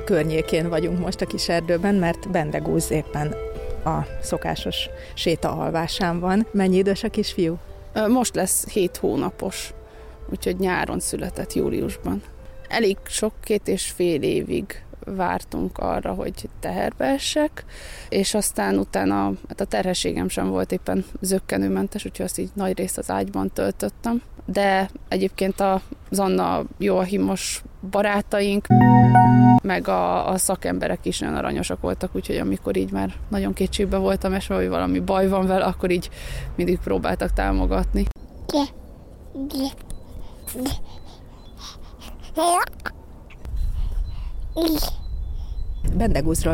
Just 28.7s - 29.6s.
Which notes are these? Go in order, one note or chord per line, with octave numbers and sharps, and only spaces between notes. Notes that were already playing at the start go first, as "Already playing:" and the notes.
Already playing: B2 G#3 B3 F#5
B2 A#5
B2
F#5
B2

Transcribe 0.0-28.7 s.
környékén vagyunk most a kis erdőben, mert Bendegúz éppen a szokásos séta van. Mennyi idős a kisfiú? Most lesz 7 hónapos, úgyhogy nyáron született júliusban. Elég sok, két és fél évig vártunk arra, hogy teherbe essek, és aztán utána hát a terhességem sem volt éppen zöggenőmentes, úgyhogy azt így nagy részt az ágyban töltöttem. De egyébként a Zanna Joachimos barátaink,